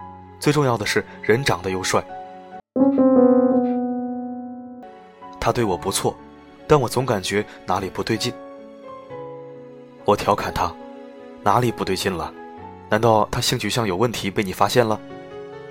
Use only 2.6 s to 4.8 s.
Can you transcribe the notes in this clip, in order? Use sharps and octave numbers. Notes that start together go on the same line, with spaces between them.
C4
C#4
C4
B3
B3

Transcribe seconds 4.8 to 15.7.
他对我不错，但我总感觉哪里不对劲。我调侃他：“哪里不对劲了？难道他性取向有问题被你发现了？”